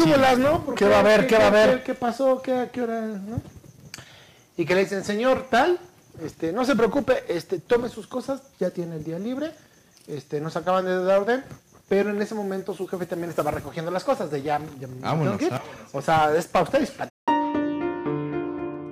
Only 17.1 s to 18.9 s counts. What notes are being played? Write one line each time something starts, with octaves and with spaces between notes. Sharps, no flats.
D4 A#5
D4
F4
D3
F4
F4